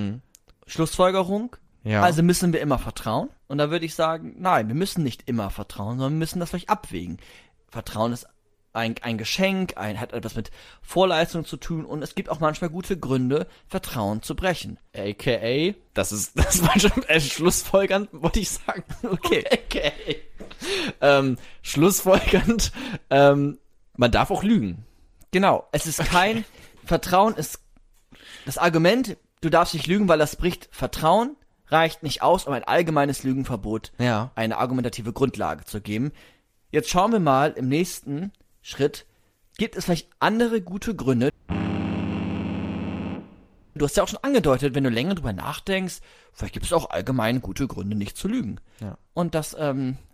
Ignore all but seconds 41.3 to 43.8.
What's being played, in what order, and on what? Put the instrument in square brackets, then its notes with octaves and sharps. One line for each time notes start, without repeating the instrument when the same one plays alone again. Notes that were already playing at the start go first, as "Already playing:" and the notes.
[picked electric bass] F2 G#2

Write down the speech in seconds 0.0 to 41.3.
Schlussfolgerung, Mhm. Ja. also müssen wir immer vertrauen. Und da würde ich sagen, nein, wir müssen nicht immer vertrauen, sondern wir müssen das vielleicht abwägen. Vertrauen ist ein, ein Geschenk, ein, hat etwas mit Vorleistung zu tun und es gibt auch manchmal gute Gründe, Vertrauen zu brechen. AKA, das ist, das war schon äh, schlussfolgernd, wollte ich sagen. Okay. AKA. Ähm, schlussfolgernd, ähm, man darf auch lügen. Genau, es ist kein Vertrauen ist das Argument, du darfst nicht lügen, weil das bricht Vertrauen, reicht nicht aus, um ein allgemeines Lügenverbot Ja. eine argumentative Grundlage zu geben. Jetzt schauen wir mal im nächsten Schritt, gibt es vielleicht andere gute Gründe?